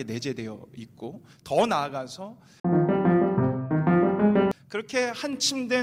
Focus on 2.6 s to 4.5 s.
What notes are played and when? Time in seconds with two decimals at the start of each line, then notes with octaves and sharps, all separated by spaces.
2.64 F3
2.72 D#3
2.89 G3
3.05 F3
3.21 G3
3.38 C3
3.71 D#3
3.87 F3
4.03 G3
4.19 G#3
4.35 G3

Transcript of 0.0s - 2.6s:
내재되어 있고 더 나아가서